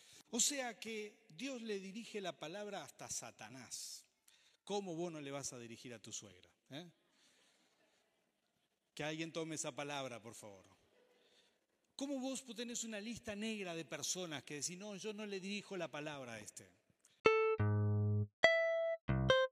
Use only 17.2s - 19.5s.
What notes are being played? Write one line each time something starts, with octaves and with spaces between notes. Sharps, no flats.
A4
G#2
E5
C2
C5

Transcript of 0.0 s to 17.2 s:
O sea que Dios le dirige la palabra hasta Satanás. ¿Cómo vos no le vas a dirigir a tu suegra? Eh? Que alguien tome esa palabra, por favor. ¿Cómo vos tenés una lista negra de personas que decís, no, yo no le dirijo la palabra a este?